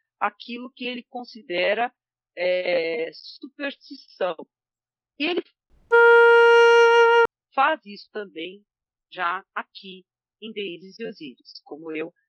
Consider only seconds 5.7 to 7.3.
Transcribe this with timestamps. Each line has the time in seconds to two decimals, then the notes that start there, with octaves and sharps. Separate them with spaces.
5.93 A#4